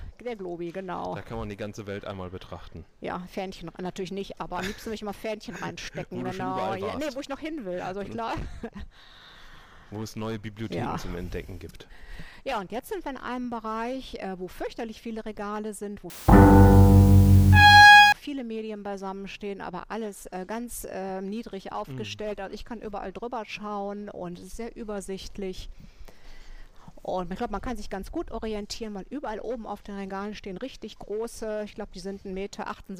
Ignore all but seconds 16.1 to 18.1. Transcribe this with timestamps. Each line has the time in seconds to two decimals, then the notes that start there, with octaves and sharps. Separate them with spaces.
16.28 F#1 G2
17.55 G#5